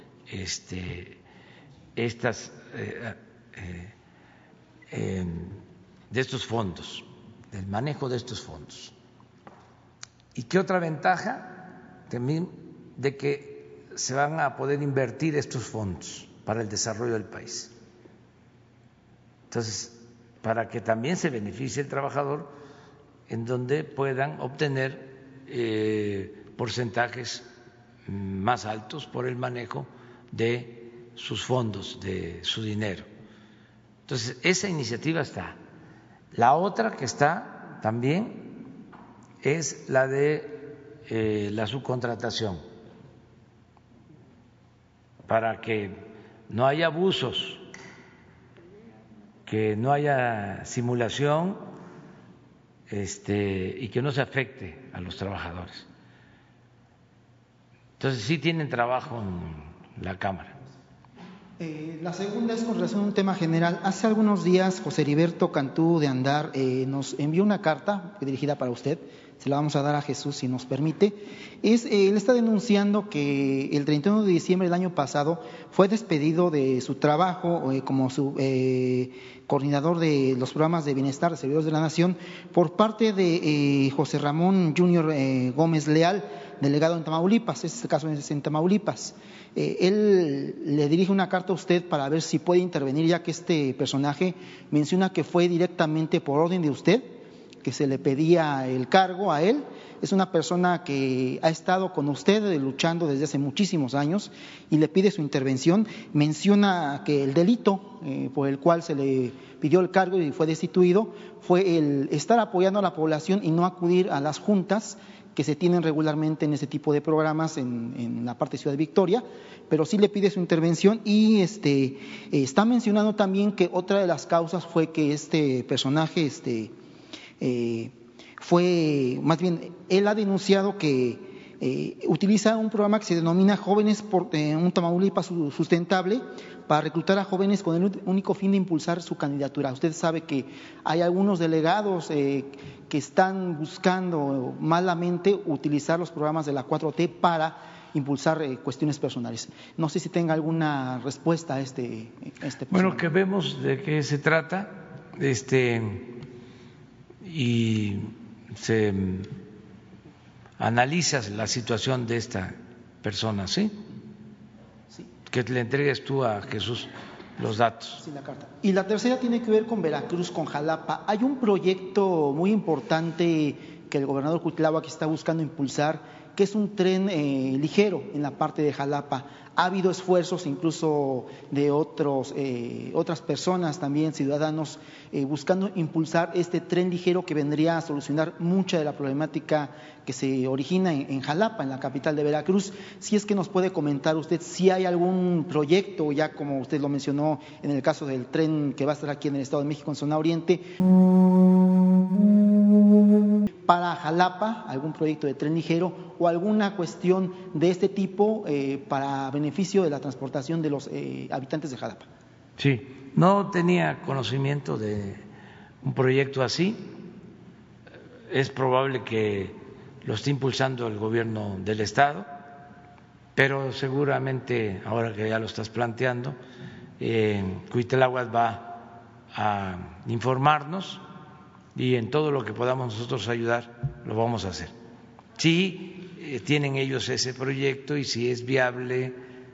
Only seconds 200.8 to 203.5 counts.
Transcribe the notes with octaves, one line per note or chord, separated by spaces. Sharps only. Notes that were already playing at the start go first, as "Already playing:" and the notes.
Already playing: F#3
F#3
G#3